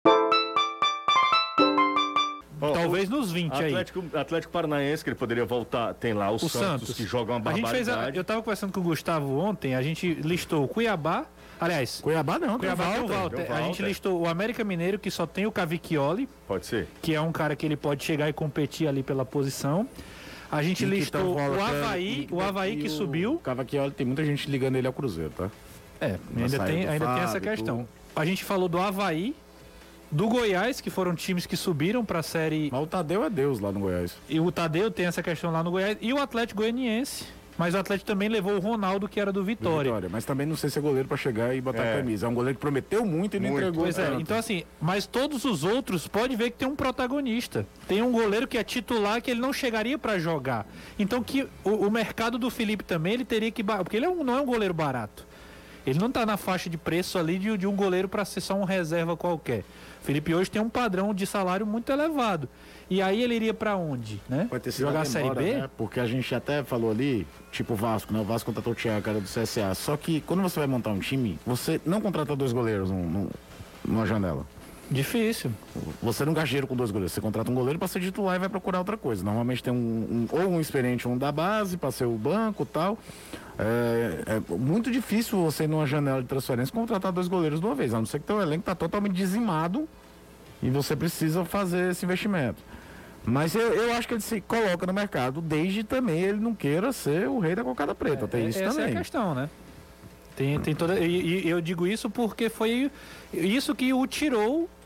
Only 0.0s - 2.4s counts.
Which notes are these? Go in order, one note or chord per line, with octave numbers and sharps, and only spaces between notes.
E4 A4 C5 D6
E6
D6
D6
D6
C6
D6
E6
D4 G4 C5 E6
C6
D6
D6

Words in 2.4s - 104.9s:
Talvez nos 20 aí. Atlético, Atlético Paranaense, que ele poderia voltar, tem lá o, O Santos, Santos. que joga uma A gente fez a, barbaridade. eu tava conversando com o Gustavo ontem, a gente listou o Cuiabá, aliás, Cuiabá não, Cuiabá tem o Walter. tem o A gente Walter. listou o América Mineiro, que só tem o Cavicchioli, Pode ser. que é um cara que ele pode chegar e competir ali pela posição. A gente listou o Havaí, o Havaí que subiu. O Cavaquioli tem muita gente ligando ele ao Cruzeiro, tá? É, ainda tem, ainda tem essa Fábio, questão. A gente falou do Havaí, do Goiás, que foram times que subiram pra série. Mas o Tadeu é Deus lá no Goiás. E o Tadeu tem essa questão lá no Goiás. E o Atlético Goianiense. Mas o Atlético também levou o Ronaldo, que era do do Vitória. Vitória. Mas também não sei se é goleiro pra chegar e botar É. a camisa. É um goleiro que prometeu muito e não Muito. entregou. Pois é, tanto. então assim, mas todos os outros pode ver que tem um protagonista. Tem um goleiro que é titular que ele não chegaria pra jogar. Então que o, o mercado do Felipe também ele teria que porque ele é um- não é um goleiro barato. Ele não tá na faixa de preço ali de, de um goleiro pra ser só um reserva qualquer. Felipe hoje tem um padrão de salário muito elevado. E aí ele iria pra onde, né? Pode ter sido Jogar a Série B? né? Porque a gente até falou ali, tipo o Vasco, né? O Vasco contratou o Thiago, cara do CSA. Só que quando você vai montar um time, você não contrata dois goleiros num- num- numa janela. Difícil. Você não gasta dinheiro com dois goleiros. Você contrata um goleiro pra ser titular e vai procurar outra coisa. Normalmente tem um, um- ou um experiente, um da base, pra ser o banco e tal. É, é muito difícil você, numa janela de transferência, contratar dois goleiros de uma vez. A não ser que teu elenco tá totalmente dizimado E você precisa fazer esse investimento. Mas eu, eu acho que ele se coloca no mercado desde também ele não queira ser o rei da cocada preta. Tem isso É, Essa também. é a questão, né? Tem, tem toda, e, e eu digo isso porque foi isso que o tirou